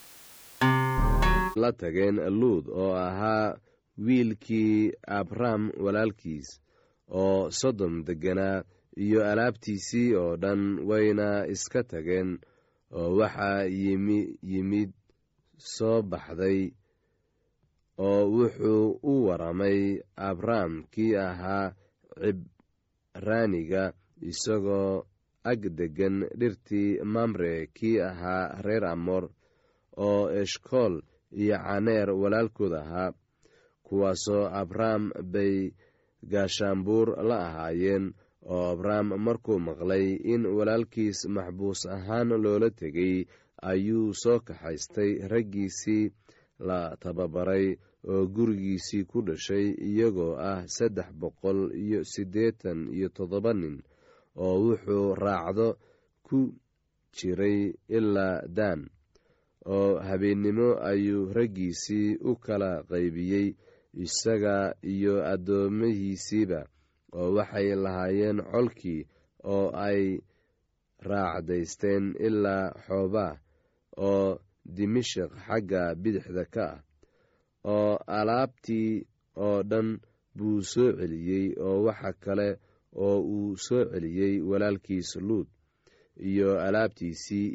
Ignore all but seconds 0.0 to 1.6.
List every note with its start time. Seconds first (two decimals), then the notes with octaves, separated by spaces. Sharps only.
0.61 C3
0.97 D#1
1.22 F#3